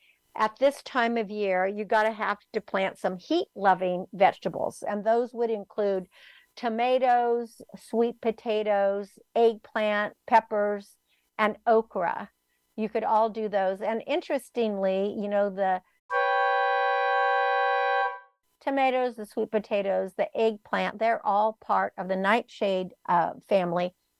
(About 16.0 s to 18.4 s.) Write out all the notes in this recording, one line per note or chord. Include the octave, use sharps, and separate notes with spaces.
B4 C#5 G5